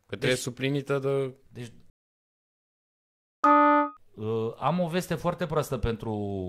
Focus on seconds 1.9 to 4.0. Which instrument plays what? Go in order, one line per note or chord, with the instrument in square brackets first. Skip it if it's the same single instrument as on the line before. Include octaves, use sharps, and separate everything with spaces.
[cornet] D4 [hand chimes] D#6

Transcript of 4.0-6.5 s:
uh, am o veste foarte proastă pentru